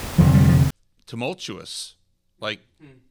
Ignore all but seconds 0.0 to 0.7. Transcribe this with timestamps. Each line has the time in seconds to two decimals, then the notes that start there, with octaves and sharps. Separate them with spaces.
0.18 F1 F2 D3 F3
0.34 G3
0.44 G3
0.49 F3